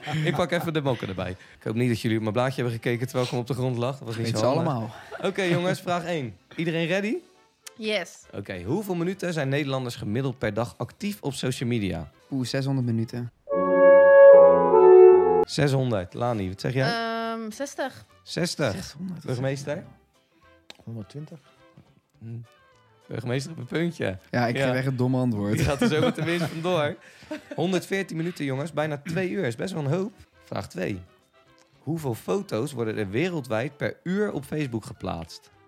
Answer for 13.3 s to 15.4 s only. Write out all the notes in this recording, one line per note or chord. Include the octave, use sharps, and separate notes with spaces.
F#2 F3 A4 C#5
F2 F3 G#4 B4
F#4 A4
F2 F4 G#4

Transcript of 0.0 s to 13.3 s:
ik pak even de mokken erbij. Ik hoop niet dat jullie op mijn blaadje hebben gekeken terwijl ik hem op de grond lag. Dat was niet Weet zo allemaal. Oké jongens, vraag 1. Iedereen ready? Yes. Oké, hoeveel minuten zijn Nederlanders gemiddeld per dag actief op social media? Oeh, 600 minuten.